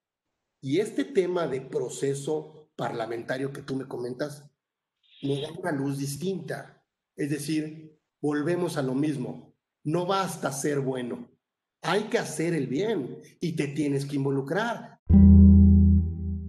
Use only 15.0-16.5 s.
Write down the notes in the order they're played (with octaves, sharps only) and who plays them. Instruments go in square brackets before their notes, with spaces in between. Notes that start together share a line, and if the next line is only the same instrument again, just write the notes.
[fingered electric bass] E2 G3